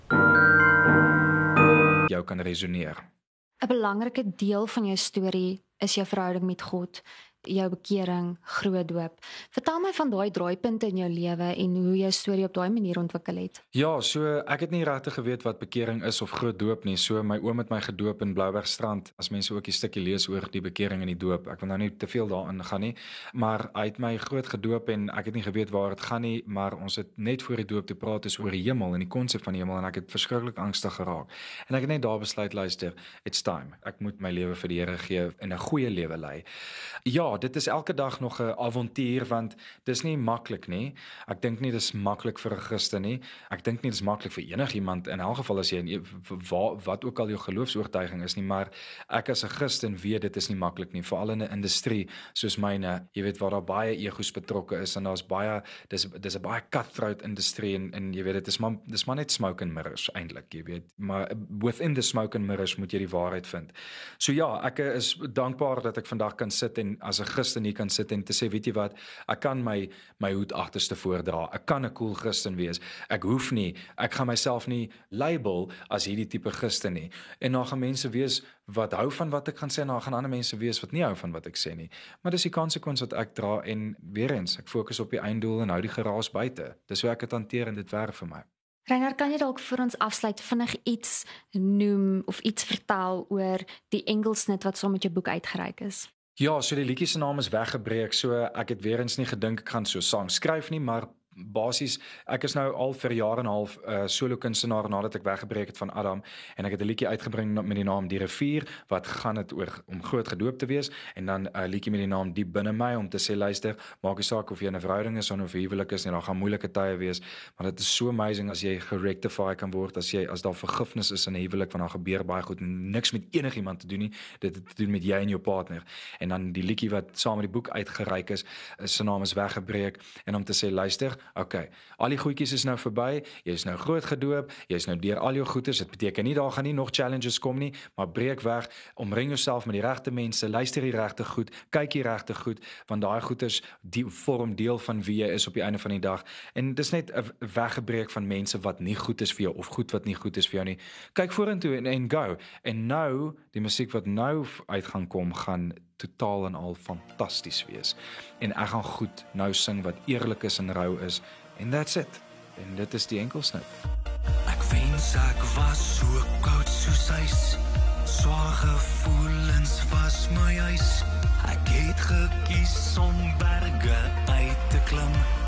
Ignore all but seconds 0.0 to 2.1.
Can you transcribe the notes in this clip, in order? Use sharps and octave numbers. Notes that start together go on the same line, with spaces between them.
G2 D#3 A#3 F6
G6
C6 C7
G2 D#3 A#3
G2 D#3 A#3 D#6 D#7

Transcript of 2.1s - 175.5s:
jou kan resoneer. 'n Belangrike deel van jou storie is jou verhouding met God jou bekering, groot doop. Vertel my van daai draaipunte in jou lewe en hoe jou storie op daai manier ontwikkel het. Ja, so ek het nie regtig geweet wat bekering is of groot doop nie. So my oom het my gedoop in Bloubergstrand. As mense ook 'n stukkie lees oor die bekering en die doop, ek wil nou nie te veel daarin gaan nie, maar hy het my groot gedoop en ek het nie geweet waar dit gaan nie, maar ons het net voor die doop te praat is oor die hemel en die konsep van die hemel en ek het verskriklik angstig geraak. En ek het net daar besluit luister, it's time. Ek moet my lewe vir die Here gee en 'n goeie lewe lei. Ja, dit is elke dag nog 'n avontuur want dis nie maklik nie. Ek dink nie dis maklik vir 'n Christen nie. Ek dink nie dis maklik vir enigiemand in elk geval as jy in wat wat ook al jou geloofs-oortuiging is nie, maar ek as 'n Christen weet dit is nie maklik nie, veral in 'n industrie soos myne. Jy weet waar daar baie egos betrokke is en daar's baie dis dis 'n baie cutthroat industrie en en jy weet dit is maar dis maar net smoke and mirrors eintlik, jy weet. Maar within the smoke and mirrors moet jy die waarheid vind. So ja, ek is dankbaar dat ek vandag kan sit en as 'n Christen hier kan sit en te sê, weet jy wat, ek kan my my hoed agterste voordra. Ek kan 'n cool Christen wees. Ek hoef nie, ek gaan myself nie label as hierdie tipe Christen nie. En dan gaan mense wees wat hou van wat ek gaan sê en dan gaan ander mense wees wat nie hou van wat ek sê nie. Maar dis die konsekwens wat ek dra en weer eens, ek fokus op die einddoel en hou die geraas buite. Dis hoe ek dit hanteer en dit werk vir my. Reiner, kan jy dalk vir ons afsluit vinnig iets noem of iets vertel oor die Engelsnit wat saam met jou boek uitgereik is? Ja, so die liedjie se naam is weggebreek. So ek het weer eens nie gedink ek gaan so sang skryf nie, maar basies. Ek is nou al vir jare en 'n half 'n uh, solo kunstenaar nadat ek weggebreek het van Adam en ek het 'n liedjie uitgebring met die naam Die Rivier wat gaan dit oor om groot gedoop te wees en dan 'n uh, liedjie met die naam Diep binne my om te sê luister maak nie saak of jy 'n verhouding is of huwelik is nie daar gaan moeilike tye wees maar dit is so amazing as jy gerectify kan word as jy as daar vergifnis is in 'n huwelik want dan gebeur baie goed niks met enigiemand te doen nie. Dit het te doen met jy en jou partner. En dan die liedjie wat saam met die boek uitgereik is se naam is weggebreek en om te sê luister okay al die goedjies is nou verby. Jy is nou groot gedoop. Jy is nou deur al jou goeders. Dit beteken nie daar gaan nie nog challenges kom nie maar breek weg. Omring jouself met die regte mense. Luister die regte goed. Kyk die regte goed want daai goeders die vorm deel van wie jy is op die einde van die dag. En dis net 'n weggebreek van mense wat nie goed is vir jou of goed wat nie goed is vir jou nie. Kyk vorentoe en, en go. En nou die musiek wat nou uit gaan kom gaan totaal en al fantasties wees. En ek gaan goed nou sing wat eerlik is en rou is. En that's it. En dit is die enkelsnit. Ek wens ek was so koud soos ys swaar gevoelens was my huis. Ek het gekies om berge uit te klim